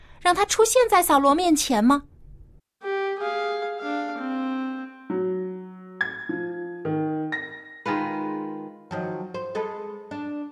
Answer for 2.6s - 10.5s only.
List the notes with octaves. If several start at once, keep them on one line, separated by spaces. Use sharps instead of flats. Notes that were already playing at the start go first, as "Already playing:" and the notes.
G4
G#4 F5
D4 F5
C4
F#3
G#6
F3
D#3
A#6
D#3 G#3 F4 B4
D#3 F3 F#3
C5
G#3 A4 B4
D4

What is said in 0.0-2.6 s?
让他出现在扫罗面前吗？